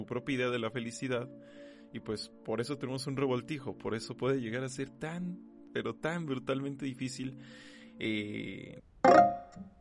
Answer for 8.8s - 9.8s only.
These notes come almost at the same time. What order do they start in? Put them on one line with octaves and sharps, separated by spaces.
C4 F4 C#5 D#4 F5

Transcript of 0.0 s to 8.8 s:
propia idea de la felicidad. Y pues por eso tenemos un revoltijo, por eso puede llegar a ser tan, pero tan brutalmente difícil eh,